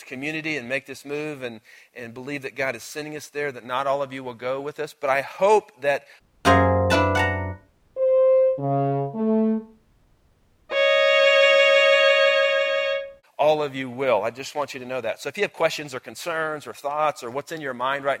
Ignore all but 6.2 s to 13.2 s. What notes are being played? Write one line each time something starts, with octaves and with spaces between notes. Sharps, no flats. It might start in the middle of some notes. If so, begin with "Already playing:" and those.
F#2 A#3 G#4 C5 G#5 A#5
D4 E4 B4 A5
F#5 A5 A#5
C5
C#3
A3
C#5 D#5